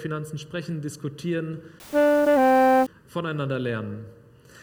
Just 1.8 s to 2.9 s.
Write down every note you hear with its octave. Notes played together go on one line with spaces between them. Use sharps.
D4
D4
C4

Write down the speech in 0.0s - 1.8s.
Finanzen sprechen, diskutieren,